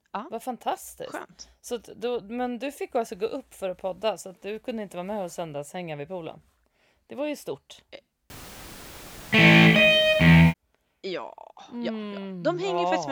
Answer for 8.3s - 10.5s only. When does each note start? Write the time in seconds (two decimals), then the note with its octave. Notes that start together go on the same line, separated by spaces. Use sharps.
9.34 E3 A3
9.76 D#5
10.21 E2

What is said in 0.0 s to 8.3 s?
Ja. Vad fantastiskt. Skönt. Så då, men du fick alltså gå upp för att podda så att du kunde inte vara med och söndagshänga vid poolen. Det var ju stort.